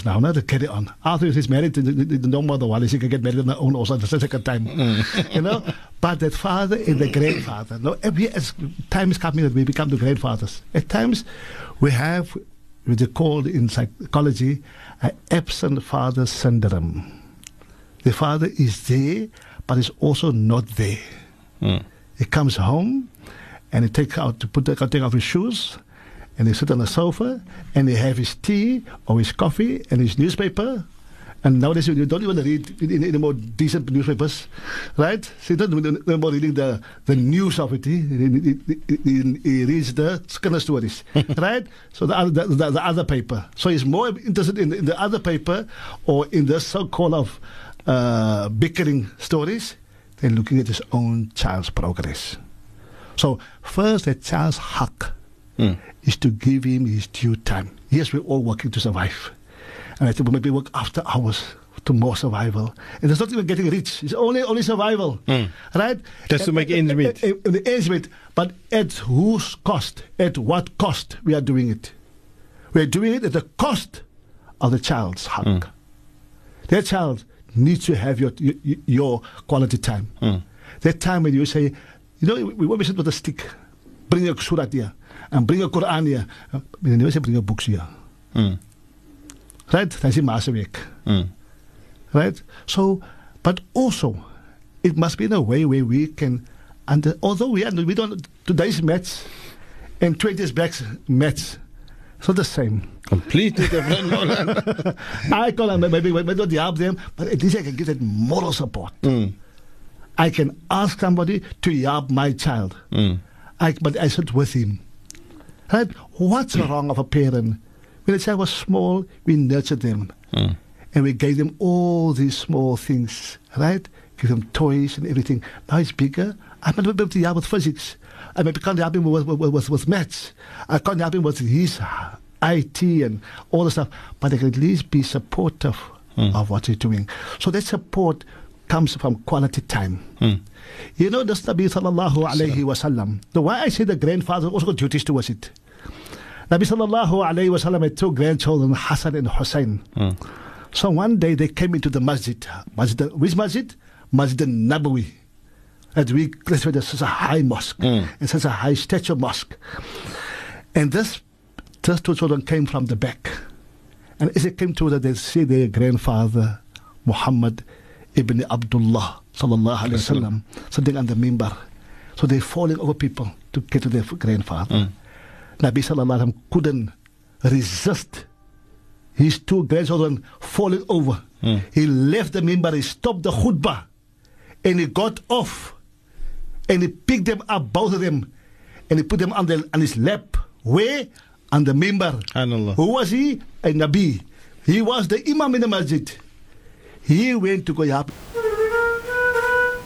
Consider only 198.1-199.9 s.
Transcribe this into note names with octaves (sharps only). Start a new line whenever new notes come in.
A#4
A4
G#4
A4
A#4
B4
A#4
B4